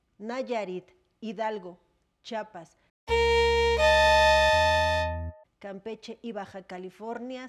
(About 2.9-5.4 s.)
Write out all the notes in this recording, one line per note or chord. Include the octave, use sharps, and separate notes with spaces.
C#2 A#4
D#5 A5
E2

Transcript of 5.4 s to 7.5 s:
Campeche y Baja California